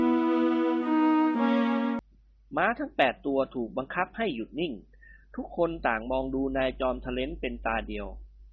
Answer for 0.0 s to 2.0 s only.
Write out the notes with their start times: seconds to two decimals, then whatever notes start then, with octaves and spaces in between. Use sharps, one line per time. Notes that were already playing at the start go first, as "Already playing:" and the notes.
Already playing: B3 E4
0.83 D#4
1.38 A#3 C#4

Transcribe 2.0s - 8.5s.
ม้าทั้งแปดตัวถูกบังคับให้หยุดนิ่งทุกคนต่างมองดูนายจอมทะเลนเป็นตาเดียว